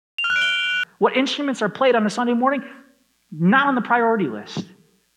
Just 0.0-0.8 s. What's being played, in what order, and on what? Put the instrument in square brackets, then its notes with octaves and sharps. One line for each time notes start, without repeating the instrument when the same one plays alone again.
[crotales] F7
F6
F#6
D7
G7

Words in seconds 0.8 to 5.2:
What instruments are played on a Sunday morning, not on the priority list.